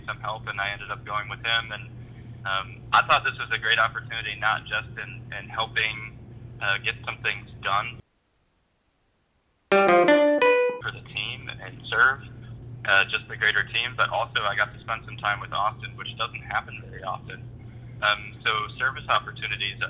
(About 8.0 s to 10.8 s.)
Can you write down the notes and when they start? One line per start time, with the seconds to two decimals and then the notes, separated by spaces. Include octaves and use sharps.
9.72 G3
9.88 F3
10.08 D4
10.42 B4